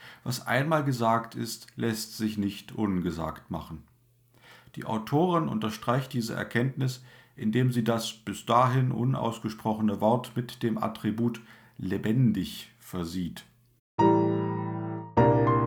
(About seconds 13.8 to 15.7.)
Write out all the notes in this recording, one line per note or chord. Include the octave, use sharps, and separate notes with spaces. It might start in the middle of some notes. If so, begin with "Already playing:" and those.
A2 E3 G3 A#5
C2 A#2 G3 A#3 D4 A#5
C6